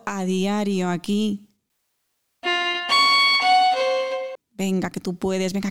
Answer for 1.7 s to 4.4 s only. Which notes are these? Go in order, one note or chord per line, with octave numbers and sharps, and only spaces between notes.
F4
C#6
F#5
C5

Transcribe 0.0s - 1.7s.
a diario aquí